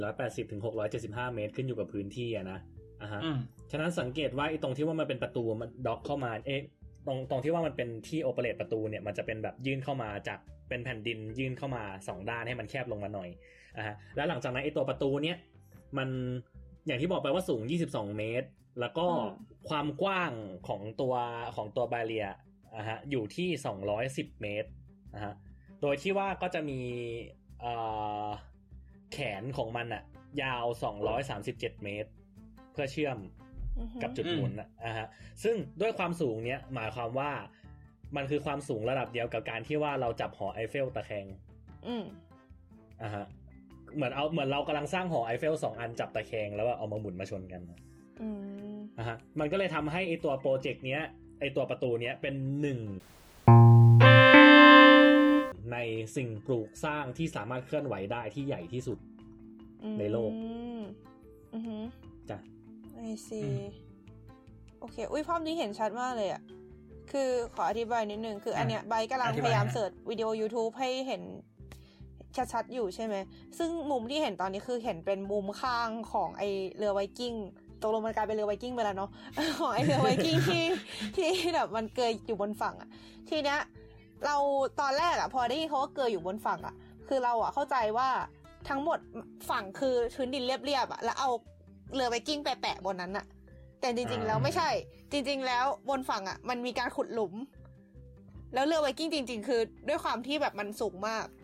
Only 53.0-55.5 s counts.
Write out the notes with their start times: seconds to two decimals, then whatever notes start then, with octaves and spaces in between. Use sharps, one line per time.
53.48 A#2
54.01 C4 C5 D5
54.34 D4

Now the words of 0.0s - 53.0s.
480ถึง675 เมตรขึ้นอยู่กับพื้นที่อะนะ อะฮะอืม ฉะนั้นสังเกตว่าไอ้ตรงที่ว่ามันเป็นประตูมัน dock เข้ามาเอ๊ะ ตรงตรงที่ว่ามันเป็นที่โอเปเรตประตูเนี่ยมันจะเป็นแบบยื่นเข้ามาจากเป็นแผ่นดินยื่นเข้ามาสองด้านให้มันแคบลงมาหน่อยอะฮะแล้วหลังจากนั้นไอ้ตัวประตูเนี่ยมัน อย่างที่บอกไปว่าสูง 22 เมตร แล้วก็อืมความกว้างของตัวของตัวบาเรียอะฮะอยู่ที่ 210 เมตร นะฮะโดยที่ว่าก็จะมีเอ่อแขนของมันอะยาว 237 เมตร เพื่อเชื่อมอือฮึกับจุดหมุนนะอะฮะซึ่งด้วยความสูงเนี้ยหมายความว่ามันคือความสูงระดับเดียวกับการที่ว่าเราจับหอไอเฟลตะแคงอืมอะฮะเหมือนเอาเหมือนเรากำลังสร้างหอไอเฟลสองอันจับตะแคงแล้วเอามาหมุนมาชนกันอืมนะฮะ มันก็เลยทำให้ไอตัวโปรเจกต์เนี้ยไอตัวประตูเนี้ยเป็นหนึ่ง